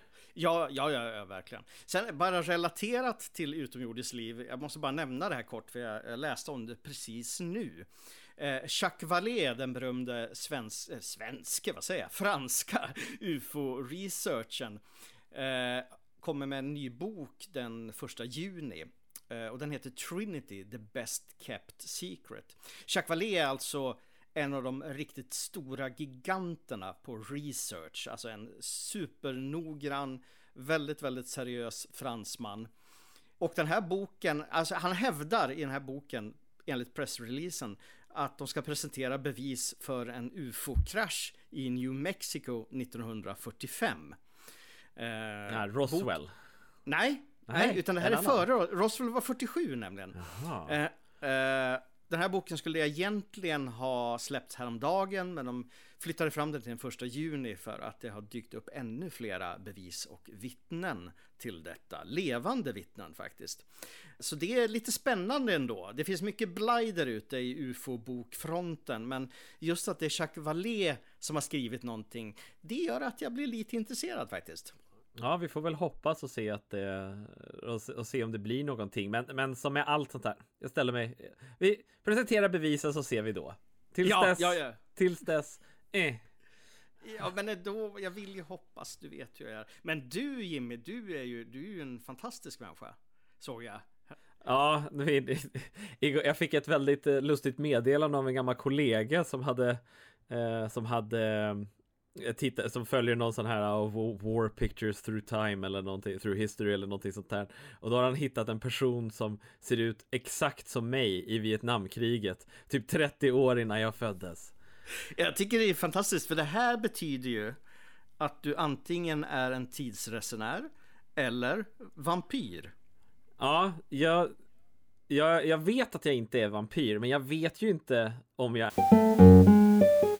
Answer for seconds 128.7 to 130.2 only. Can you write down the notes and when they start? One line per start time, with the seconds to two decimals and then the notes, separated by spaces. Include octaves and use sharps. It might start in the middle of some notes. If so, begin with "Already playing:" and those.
128.78 G5
128.91 A3
129.19 F#2
129.47 G#3
129.81 D5
130.02 G#4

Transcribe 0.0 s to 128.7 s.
Ja, ja, ja, ja, verkligen. Sen bara relaterat till utomjordiskt liv, jag måste bara nämna det här kort för jag, läste om det precis nu. Eh, Jacques Vallée, den berömde svensk, eh, svenske, vad säger jag, franska ufo-researchen, eh, kommer med en ny bok den första juni. Eh, och den heter Trinity, the best kept secret. Jacques Vallée är alltså en av de riktigt stora giganterna på research, alltså en supernoggrann, väldigt, väldigt seriös fransman. Och den här boken, alltså han hävdar i den här boken enligt pressreleasen att de ska presentera bevis för en ufo-krasch i New Mexico 1945. Eh, ja, Roswell. Bok... Nej, nej, nej, utan det här är före. Roswell var 47 nämligen. Eh, eh, den här boken skulle egentligen ha släppts häromdagen men de flyttade fram den till den första juni för att det har dykt upp ännu flera bevis och vittnen till detta. Levande vittnen faktiskt. Så det är lite spännande ändå. Det finns mycket blaj där ute i ufo-bokfronten men just att det är Jacques Vallée som har skrivit någonting det gör att jag blir lite intresserad faktiskt. Ja, vi får väl hoppas och se att det och, se om det blir någonting. Men, men som med allt sånt här. Jag ställer mig. Vi presenterar bevisen så ser vi då. Tills ja, dess. Ja, ja. Tills dess. Eh. Ja, men då, jag vill ju hoppas, du vet hur jag är. Men du Jimmy, du är ju, du är ju en fantastisk människa. Såg jag. Ja, jag fick ett väldigt eh, lustigt meddelande av en gammal kollega som hade, eh, som hade titta, som följer någon sån här av War Pictures Through Time eller någonting, Through History eller någonting sånt där. Och då har han hittat en person som ser ut exakt som mig i Vietnamkriget, typ 30 år innan jag föddes. Jag tycker det är fantastiskt, för det här betyder ju att du antingen är en tidsresenär eller vampyr. Ja, jag, jag, jag vet att jag inte är vampyr, men jag vet ju inte om jag